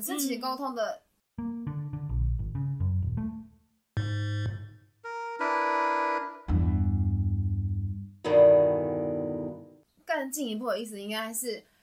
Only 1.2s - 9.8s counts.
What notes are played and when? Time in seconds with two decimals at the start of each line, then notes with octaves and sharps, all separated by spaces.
1.38 A#3
1.67 D3
1.93 D3
2.09 A#1
2.39 G#1
2.55 C#3
2.80 F#2
3.02 D#1
3.17 A3
3.97 G#2
5.04 A#4
5.40 D4 E4 A#4 B4
6.48 E2 G2
8.24 E2 G2 B2 D3 D#3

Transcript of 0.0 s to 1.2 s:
可是其实沟通的